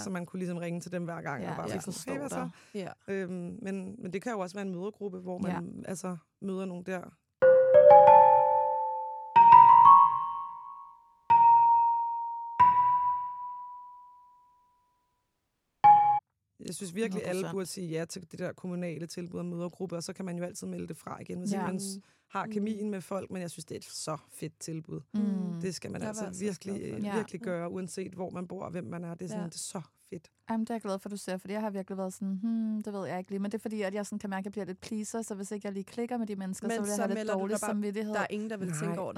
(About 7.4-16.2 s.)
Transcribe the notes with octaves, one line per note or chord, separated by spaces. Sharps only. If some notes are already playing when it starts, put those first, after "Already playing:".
C5
D5
G#5
A5
A#5
B5
C6
C#6
A#5
B5
G#5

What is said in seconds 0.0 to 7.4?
Ja. Så man kunne ligesom ringe til dem hver gang. Ja, og bare jeg sige hey, hvad så? ja. Øhm, men, men det kan jo også være en mødergruppe, hvor man ja. altså, møder nogen der.